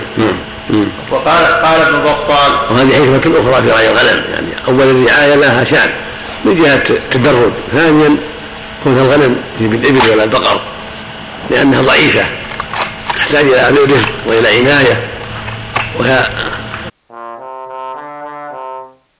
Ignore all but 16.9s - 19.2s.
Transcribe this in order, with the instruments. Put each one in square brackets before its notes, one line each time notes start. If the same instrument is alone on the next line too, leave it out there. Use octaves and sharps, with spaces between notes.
[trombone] A#2
C3
C3
D3
D3
C3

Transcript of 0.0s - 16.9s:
نعم نعم. وقال قال ابن بطال. وهذه حكمة أخرى في رعي الغنم يعني أولا الرعاية لها شأن من جهة التدرج ثانيا كون الغنم بالإبل ولا البقر لأنها ضعيفة تحتاج إلى رزق وإلى عناية وهي